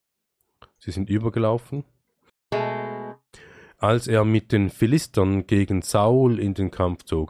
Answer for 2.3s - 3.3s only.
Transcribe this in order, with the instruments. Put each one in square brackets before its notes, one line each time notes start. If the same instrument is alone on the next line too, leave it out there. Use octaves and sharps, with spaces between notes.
[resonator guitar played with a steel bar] B2 G#3 A3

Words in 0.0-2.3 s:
Sie sind übergelaufen,